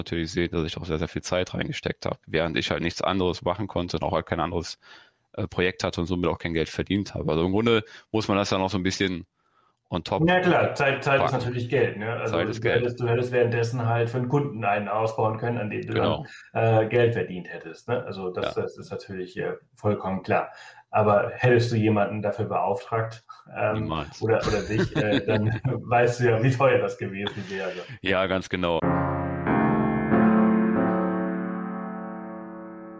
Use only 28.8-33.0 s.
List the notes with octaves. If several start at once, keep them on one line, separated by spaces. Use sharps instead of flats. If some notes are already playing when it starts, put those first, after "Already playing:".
F2 C#3 F3 C4
C#2 C3 D#3 A3
A2 F#3 A3 C4 F4
A2 F#3 A3 C4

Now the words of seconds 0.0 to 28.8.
natürlich sehen, dass ich auch sehr, sehr viel Zeit reingesteckt habe, während ich halt nichts anderes machen konnte und auch halt kein anderes äh, Projekt hatte und somit auch kein Geld verdient habe. Also im Grunde muss man das ja noch so ein bisschen on top. Ja klar, Zeit, Zeit ist natürlich Geld. Ne? Also Zeit ist du, Geld. Hättest, du hättest währenddessen halt für einen Kunden einen ausbauen können, an dem du genau. dann äh, Geld verdient hättest. Ne? Also das, ja. das ist natürlich äh, vollkommen klar. Aber hättest du jemanden dafür beauftragt ähm, oder, oder dich, äh, dann weißt du ja, wie teuer das gewesen wäre. Ja, ganz genau.